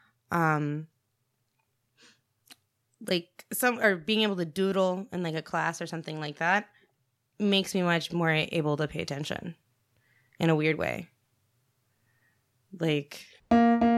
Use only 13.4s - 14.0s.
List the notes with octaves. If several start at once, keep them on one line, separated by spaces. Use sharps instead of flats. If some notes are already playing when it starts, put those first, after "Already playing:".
A#3
A#3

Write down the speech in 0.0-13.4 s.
um like some or being able to doodle in like a class or something like that makes me much more able to pay attention in a weird way. Like